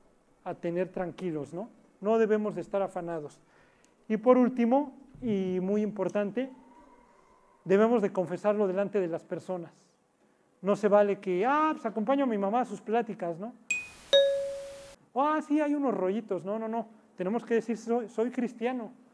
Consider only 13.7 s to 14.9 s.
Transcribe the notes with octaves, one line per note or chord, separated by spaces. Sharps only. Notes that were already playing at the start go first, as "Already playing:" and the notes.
D#7
C#5